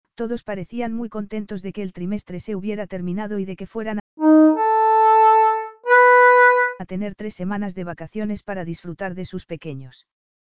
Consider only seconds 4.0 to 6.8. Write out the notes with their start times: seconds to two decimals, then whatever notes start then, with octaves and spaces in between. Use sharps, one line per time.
4.20 D#4
4.56 A4
5.86 B4